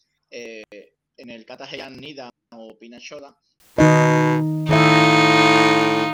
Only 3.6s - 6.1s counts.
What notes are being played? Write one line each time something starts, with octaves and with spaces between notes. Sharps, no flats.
B2 D#3 D#4 D#5
A2 D#3 D#4 F4 E5